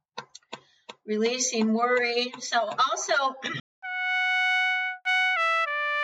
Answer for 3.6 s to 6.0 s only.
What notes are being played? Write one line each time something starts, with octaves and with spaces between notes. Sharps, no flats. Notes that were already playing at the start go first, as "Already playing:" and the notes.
F#5
F#5
E5
D5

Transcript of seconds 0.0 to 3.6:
Releasing worry. So also